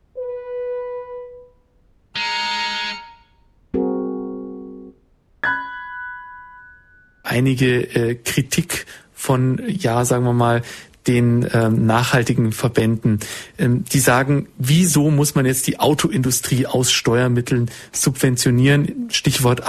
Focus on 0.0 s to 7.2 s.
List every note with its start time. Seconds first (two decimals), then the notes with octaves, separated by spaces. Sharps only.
0.18 B4
2.16 G#3 A#5 F6 C#7
3.74 G3 C4 F#4 G#4 A#4
5.44 B5 F#6 G#6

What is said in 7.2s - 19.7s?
einige äh, Kritik von, ja, sagen wir mal, den ähm, nachhaltigen Verbänden. Ähm, die sagen, wieso muss man jetzt die Autoindustrie aus Steuermitteln subventionieren? Stichwort